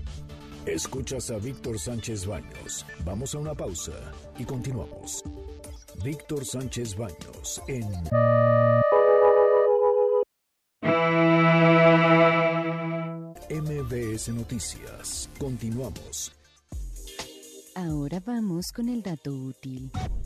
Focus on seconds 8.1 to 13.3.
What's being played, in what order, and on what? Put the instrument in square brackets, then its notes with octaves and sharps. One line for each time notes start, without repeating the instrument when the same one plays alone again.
[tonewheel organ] A#2 [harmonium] D5 D#5
[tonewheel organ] G#4 B4
[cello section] E3 E4